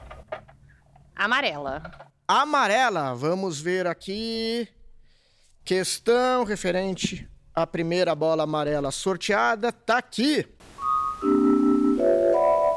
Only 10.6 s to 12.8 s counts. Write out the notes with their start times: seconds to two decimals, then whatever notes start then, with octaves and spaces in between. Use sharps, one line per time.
10.78 C#6 D#6
11.21 A#3 C4 D4 G4 E6
11.96 F4 G4 B4 C#5 E5
12.33 C5 D5 E5 F#5 B5